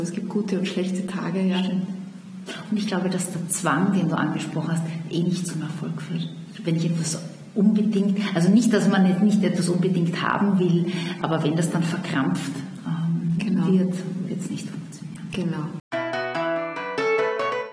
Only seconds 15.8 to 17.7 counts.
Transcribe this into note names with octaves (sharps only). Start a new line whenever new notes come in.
B2 E4
B3 F#4
E3 E4
D4
F#2 B4
C#4 A4
A3 B4
B2 C#5
B4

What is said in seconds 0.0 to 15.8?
Es gibt gute und schlechte Tage. Ja. Und ich glaube, dass der Zwang, den du angesprochen hast, eh nicht zum Erfolg führt. Wenn ich etwas unbedingt, also nicht, dass man nicht, nicht etwas unbedingt haben will, aber wenn das dann verkrampft ähm, genau. wird, wird es nicht. Genau.